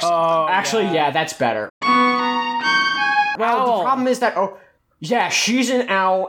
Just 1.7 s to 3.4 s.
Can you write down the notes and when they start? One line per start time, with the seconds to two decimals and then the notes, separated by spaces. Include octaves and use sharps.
1.82 B3 C#6
2.22 A#5
2.62 C#6 G6
2.98 G#5